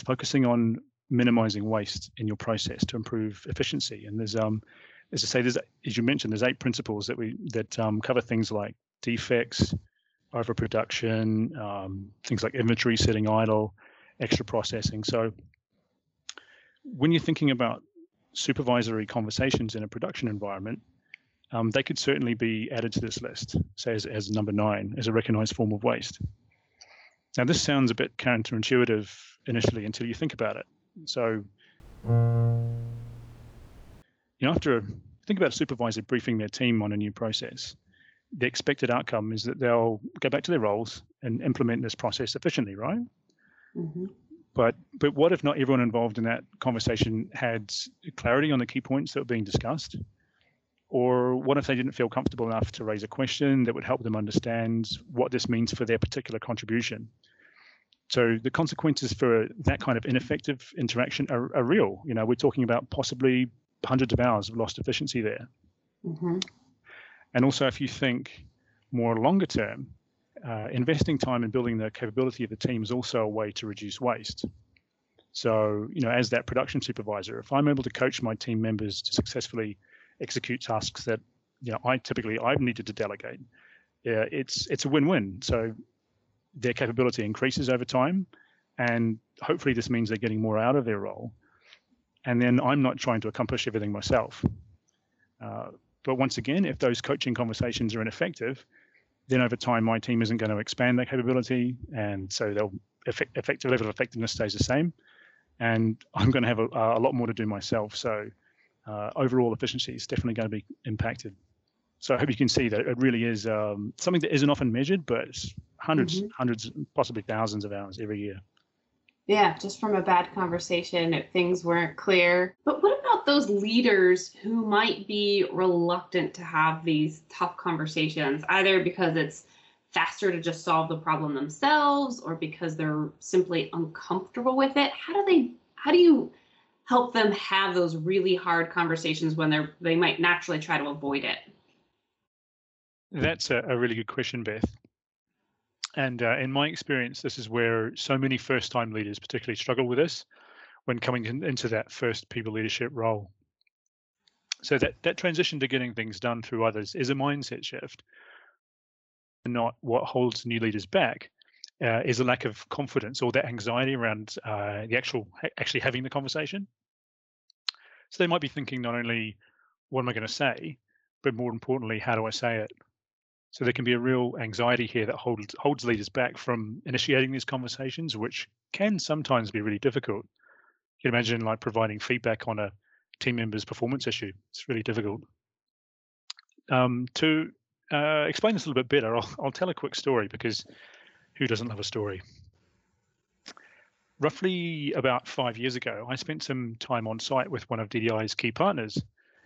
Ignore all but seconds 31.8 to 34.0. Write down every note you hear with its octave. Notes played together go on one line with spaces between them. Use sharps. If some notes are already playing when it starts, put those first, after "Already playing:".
A#2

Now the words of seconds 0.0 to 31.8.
focusing on minimizing waste in your process to improve efficiency. And there's um, as I say, there's as you mentioned, there's eight principles that we that um, cover things like defects, overproduction, um, things like inventory sitting idle, extra processing. So when you're thinking about supervisory conversations in a production environment, um, they could certainly be added to this list, say as, as number nine, as a recognized form of waste. Now, this sounds a bit counterintuitive initially until you think about it. So,